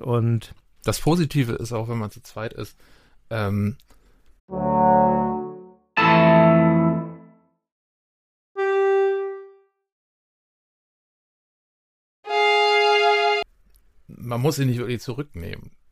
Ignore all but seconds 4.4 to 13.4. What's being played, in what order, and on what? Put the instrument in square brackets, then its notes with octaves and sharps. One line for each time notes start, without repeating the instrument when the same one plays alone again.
[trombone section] D2 F#3
[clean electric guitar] F2 E3 A3 E4 A5
[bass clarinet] G4
[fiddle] G#4 F5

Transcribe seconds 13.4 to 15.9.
man muss sich nicht wirklich zurücknehmen,